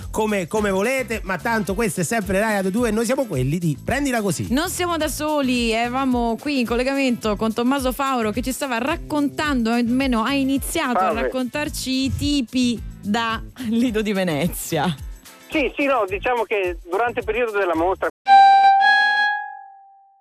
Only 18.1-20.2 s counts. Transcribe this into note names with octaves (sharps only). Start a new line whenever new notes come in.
G5
G#5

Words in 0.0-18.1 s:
come, come volete, ma tanto questo è sempre Rai Radio 2 e noi siamo quelli di prendila così. Non siamo da soli, eravamo qui in collegamento con Tommaso Fauro che ci stava raccontando, almeno ha iniziato a Salve. raccontarci i tipi da Lido di Venezia. Sì, sì, no, diciamo che durante il periodo della mostra